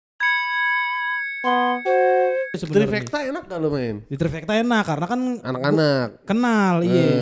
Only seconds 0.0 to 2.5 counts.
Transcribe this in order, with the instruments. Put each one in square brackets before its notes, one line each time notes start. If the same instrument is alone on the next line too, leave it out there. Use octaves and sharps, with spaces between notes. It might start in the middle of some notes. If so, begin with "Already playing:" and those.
[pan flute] B5 [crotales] G#6 C#7
[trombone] B3 [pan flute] C6
[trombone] F#4 [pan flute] C5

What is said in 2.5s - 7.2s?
sebenarnya. Trifecta enak gak lu main? Di Trifecta enak karena kan Anak-anak. kenal iya